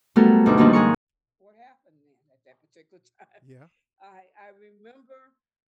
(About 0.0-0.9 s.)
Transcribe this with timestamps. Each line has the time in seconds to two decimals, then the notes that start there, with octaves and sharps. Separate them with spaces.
0.16 F#3 G3 A3 B3 A4 A#4
0.46 D2 G2 B2 D#4 D6
0.58 D#3 F3 G3 A#3 D4 D#4
0.73 G#2 G#4 A#4 C#6